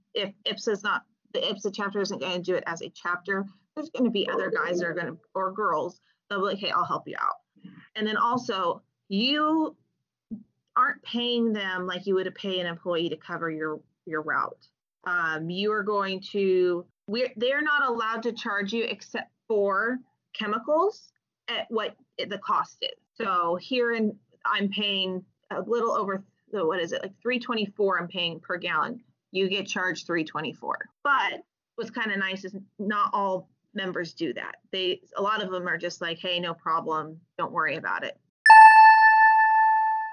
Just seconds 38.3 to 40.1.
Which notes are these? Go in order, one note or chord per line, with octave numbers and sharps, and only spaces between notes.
A5 A6